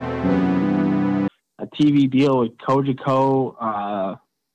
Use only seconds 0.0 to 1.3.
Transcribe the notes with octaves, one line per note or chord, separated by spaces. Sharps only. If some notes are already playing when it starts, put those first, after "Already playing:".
Already playing: E2 B2 A3 C4
F#2 C3 E3 B3
G2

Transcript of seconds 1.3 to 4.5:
a TV deal with Cogeco. Uh,